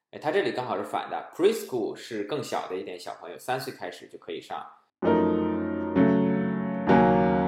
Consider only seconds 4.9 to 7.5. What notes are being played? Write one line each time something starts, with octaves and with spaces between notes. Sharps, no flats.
F#2 F3 A3 D#4 A#4
C#3 F#3 A3
D#2 C#3 F#3 A#3 C#4